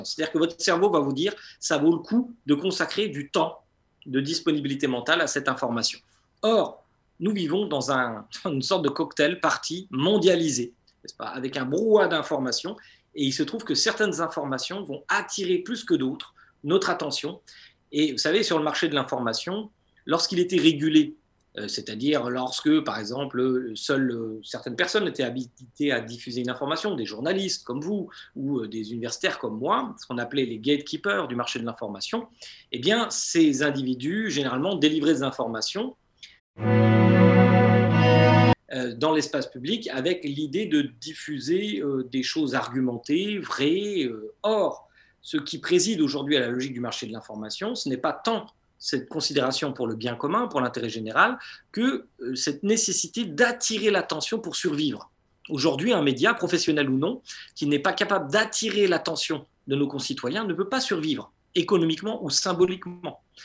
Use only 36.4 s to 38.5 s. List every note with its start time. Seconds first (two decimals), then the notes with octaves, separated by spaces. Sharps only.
36.59 A2 F#3 B3
37.87 A2 E3 B3 D#4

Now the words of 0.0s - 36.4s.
C'est-à-dire que votre cerveau va vous dire, ça vaut le coup de consacrer du temps de disponibilité mentale à cette information. Or, nous vivons dans un, une sorte de cocktail parti mondialisé, pas, avec un brouhaha d'informations et il se trouve que certaines informations vont attirer plus que d'autres notre attention. Et vous savez, sur le marché de l'information, lorsqu'il était régulé, euh, c'est-à-dire lorsque, par exemple, seules euh, certaines personnes étaient habilitées à diffuser une information, des journalistes comme vous ou euh, des universitaires comme moi, ce qu'on appelait les gatekeepers du marché de l'information, eh bien, ces individus, généralement, délivraient des informations